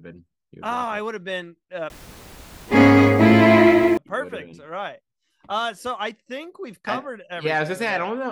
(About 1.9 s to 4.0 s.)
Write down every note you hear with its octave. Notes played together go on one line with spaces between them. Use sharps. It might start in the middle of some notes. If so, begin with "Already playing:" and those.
G#2 A#3 B3 C#4 G#4
A2 E4 F4